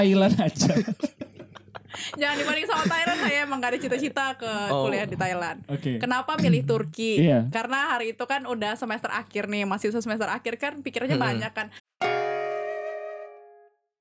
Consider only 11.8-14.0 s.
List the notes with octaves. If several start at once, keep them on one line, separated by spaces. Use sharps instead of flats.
F#4 G#4 D5 D#5 F5